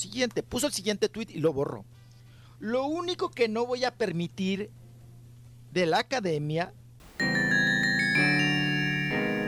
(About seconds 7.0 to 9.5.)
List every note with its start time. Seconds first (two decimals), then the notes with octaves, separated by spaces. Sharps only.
7.20 E2 C#3 E3 G3 C4 A#6
7.35 A6
7.51 G#6
7.67 A6
7.83 A#6
7.99 C#7
8.15 D3 F#3 A3 C#4 F#4 D7
8.39 F7
9.11 F2 C3 D#3 G#3 B3